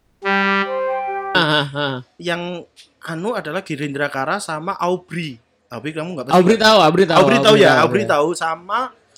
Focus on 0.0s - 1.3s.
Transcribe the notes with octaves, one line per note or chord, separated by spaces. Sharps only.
G3 G4
G4
C5
G5
G4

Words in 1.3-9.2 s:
Ah, ah, ah. Yang anu adalah Girindra Kara sama Aubrey. Aubrey kamu nggak pasti Aubrey tahu, Aubrey tahu. Aubrey tahu ya, Aubrey tahu sama